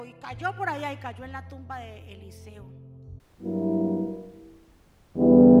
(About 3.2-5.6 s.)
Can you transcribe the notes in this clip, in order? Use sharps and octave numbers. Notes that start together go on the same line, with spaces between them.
G2 F#3 A#3 E4
E2 D3 G3 B3 E4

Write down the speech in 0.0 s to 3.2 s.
y cayó por allá y cayó en la tumba de Eliseo.